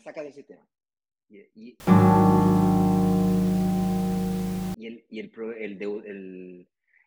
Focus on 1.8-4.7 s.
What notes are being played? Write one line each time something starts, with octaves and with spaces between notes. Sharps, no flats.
G#1 F#3 D4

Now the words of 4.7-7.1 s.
y, el, y el, el,